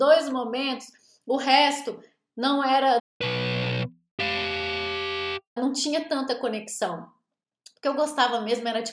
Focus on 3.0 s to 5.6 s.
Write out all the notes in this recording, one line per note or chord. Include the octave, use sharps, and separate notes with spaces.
B1 B4
G4 F5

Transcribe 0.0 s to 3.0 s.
dois momentos o resto não era,